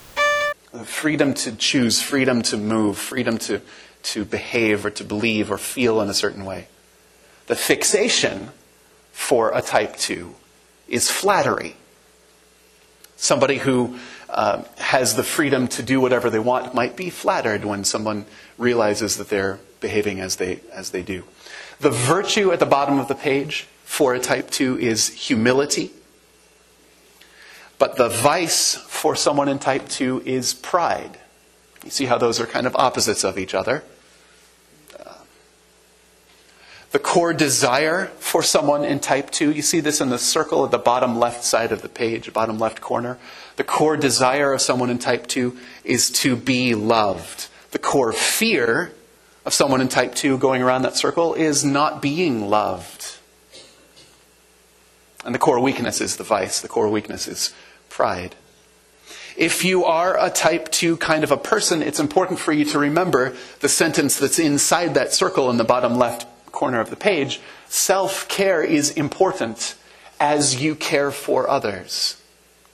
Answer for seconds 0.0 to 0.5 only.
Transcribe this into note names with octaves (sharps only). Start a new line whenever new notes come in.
D5